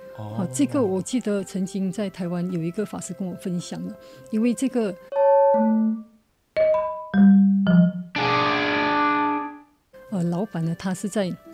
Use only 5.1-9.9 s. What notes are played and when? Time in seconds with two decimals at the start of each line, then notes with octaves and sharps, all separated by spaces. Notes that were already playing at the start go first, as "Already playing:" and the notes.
5.12 C#5 A5
5.54 A3
6.57 D#5
6.74 B5
7.14 G3
7.67 F3
8.16 D4 G#4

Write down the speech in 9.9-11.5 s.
呃老板呢，他是在